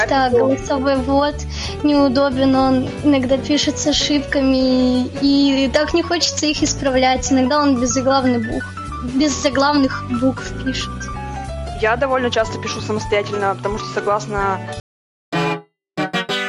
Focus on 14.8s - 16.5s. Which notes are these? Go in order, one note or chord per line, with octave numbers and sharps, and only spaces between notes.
C#3 E3
D3 F#3
F#3 A#3
G3 B3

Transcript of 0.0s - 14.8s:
что пишу. голосовой ввод неудобен, он иногда пишет с ошибками, и так не хочется их исправлять. Иногда он без заглавных букв, без заглавных букв пишет. Я довольно часто пишу самостоятельно, потому что согласно